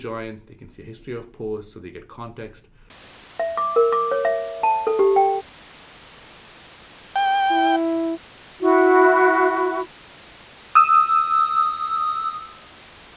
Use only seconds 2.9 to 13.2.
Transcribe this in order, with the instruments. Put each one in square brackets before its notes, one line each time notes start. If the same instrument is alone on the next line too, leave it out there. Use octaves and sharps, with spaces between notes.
[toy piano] E5
D6
A#4
D6
C#5
E5
A5
A4
G4
G5
[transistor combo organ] G5
[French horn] E4
[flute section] E4 F#4
[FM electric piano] D#6 E6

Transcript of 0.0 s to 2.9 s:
joins, they can see a history of posts, so they get context.